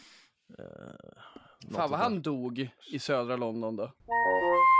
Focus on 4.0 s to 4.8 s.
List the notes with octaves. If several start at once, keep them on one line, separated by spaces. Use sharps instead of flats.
A#3 A#5
F#2
A#5
F3
C6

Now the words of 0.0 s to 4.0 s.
Uh, Fan vad han dog i södra London då.